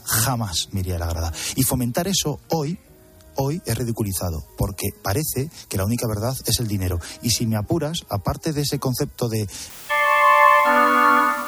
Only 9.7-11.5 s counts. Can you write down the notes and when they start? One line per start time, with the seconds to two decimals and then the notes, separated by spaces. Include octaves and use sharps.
9.89 D5 A5 C6 C#6
10.65 B3 D4 C#6 F6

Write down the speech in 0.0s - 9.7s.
Jamás me iría de la grada. Y fomentar eso hoy. Hoy es ridiculizado, porque parece que la única verdad es el dinero. Y si me apuras, aparte de ese concepto de